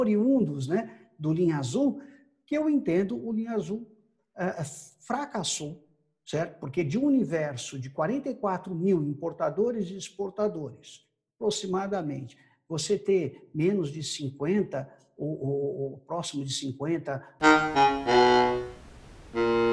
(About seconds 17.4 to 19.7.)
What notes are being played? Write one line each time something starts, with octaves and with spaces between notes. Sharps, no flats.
D#3
C#3
B2
A#2